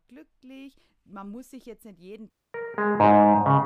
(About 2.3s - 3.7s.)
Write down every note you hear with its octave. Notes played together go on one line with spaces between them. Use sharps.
A#4
G#3
G#2
C#3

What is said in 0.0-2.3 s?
glücklich. Man muss sich jetzt nicht jeden